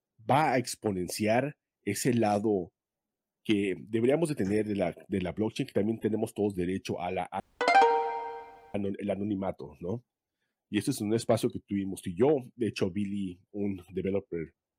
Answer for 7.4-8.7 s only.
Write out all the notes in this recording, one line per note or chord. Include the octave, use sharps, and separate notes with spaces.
B4
F5
G5
A#4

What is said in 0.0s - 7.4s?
va a exponenciar ese lado que deberíamos de tener de la, de la blockchain, que también tenemos todos derecho al